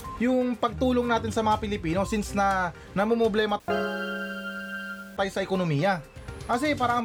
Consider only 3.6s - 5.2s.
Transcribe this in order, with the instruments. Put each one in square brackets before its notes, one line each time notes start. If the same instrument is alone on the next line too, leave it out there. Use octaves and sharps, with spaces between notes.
[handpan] G3 C#5 E5 [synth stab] F4 G#4 [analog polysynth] F6 G6